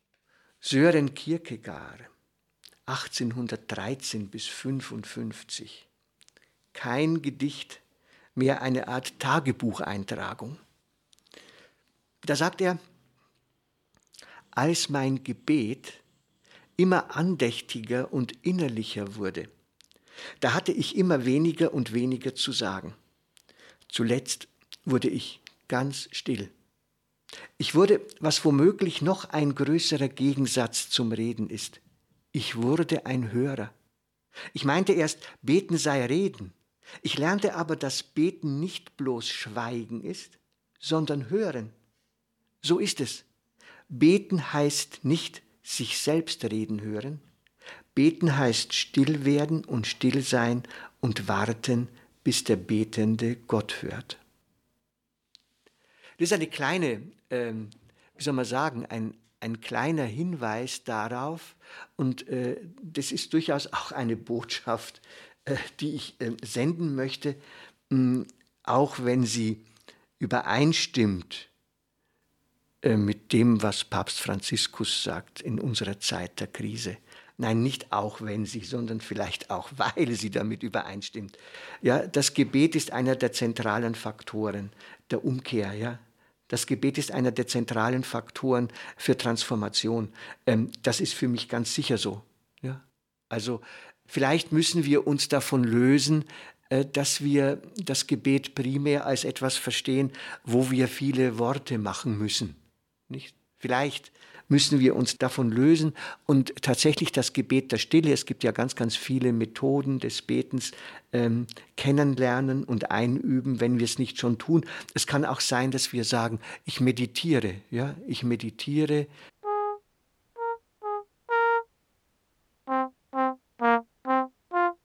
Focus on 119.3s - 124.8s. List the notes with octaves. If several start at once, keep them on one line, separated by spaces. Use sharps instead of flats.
G#4
A#4
G#4
A#4
C4
C4
A#3
C4
F4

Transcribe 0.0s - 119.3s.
Sören Kierkegaard 1813 bis 55. Kein Gedicht, mehr eine Art Tagebucheintragung. Da sagt er, als mein Gebet immer andächtiger und innerlicher wurde, da hatte ich immer weniger und weniger zu sagen. Zuletzt wurde ich ganz still. Ich wurde, was womöglich noch ein größerer Gegensatz zum Reden ist. Ich wurde ein Hörer. Ich meinte erst, beten sei reden. Ich lernte aber, dass beten nicht bloß Schweigen ist, sondern hören. So ist es. Beten heißt nicht sich selbst reden hören. Beten heißt still werden und still sein und warten, bis der Betende Gott hört. Das ist eine kleine, ähm, wie soll man sagen, ein, ein kleiner Hinweis darauf und äh, das ist durchaus auch eine Botschaft, äh, die ich äh, senden möchte, mh, auch wenn sie übereinstimmt mit dem, was Papst Franziskus sagt in unserer Zeit der Krise. Nein, nicht auch wenn sie, sondern vielleicht auch weil sie damit übereinstimmt. Ja, das Gebet ist einer der zentralen Faktoren der Umkehr, ja, das Gebet ist einer der zentralen Faktoren für Transformation. Ähm, das ist für mich ganz sicher so. Ja? Also vielleicht müssen wir uns davon lösen, äh, dass wir das Gebet primär als etwas verstehen, wo wir viele Worte machen müssen. Nicht? Vielleicht müssen wir uns davon lösen und tatsächlich das Gebet der Stille, es gibt ja ganz, ganz viele Methoden des Betens, ähm, kennenlernen und einüben, wenn wir es nicht schon tun. Es kann auch sein, dass wir sagen, ich meditiere, ja, ich meditiere